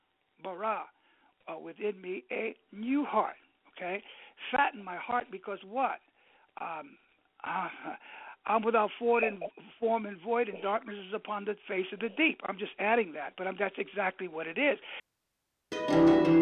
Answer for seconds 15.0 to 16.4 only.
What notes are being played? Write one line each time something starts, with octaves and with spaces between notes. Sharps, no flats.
B4 D#5
E3 G3 D4
F#4 B4 E5
E3 C5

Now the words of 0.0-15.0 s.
bara, uh, within me a new heart." Okay, fatten my heart because what? Um, uh, I'm without form and, form and void, and darkness is upon the face of the deep. I'm just adding that, but I'm, that's exactly what it is.